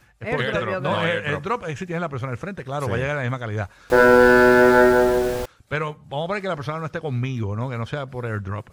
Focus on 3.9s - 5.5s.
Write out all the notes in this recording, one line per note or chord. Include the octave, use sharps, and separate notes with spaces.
B2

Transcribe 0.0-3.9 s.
¿Es Airdrop, No, el- Airdrop. el drop, eh, si tienes la persona al frente, claro, Sí. va a llegar a la misma calidad.